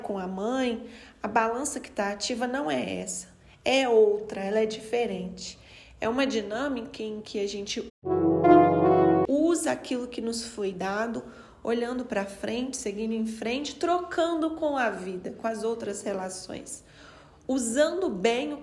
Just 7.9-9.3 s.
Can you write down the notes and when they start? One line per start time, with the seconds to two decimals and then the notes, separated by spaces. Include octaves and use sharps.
8.05 F#2 C#3 E3 E4 F#4
8.42 D#4 F4
8.80 E4 F#4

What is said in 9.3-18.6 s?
usa aquilo que nos foi dado, olhando para frente, seguindo em frente, trocando com a vida, com as outras relações, usando bem o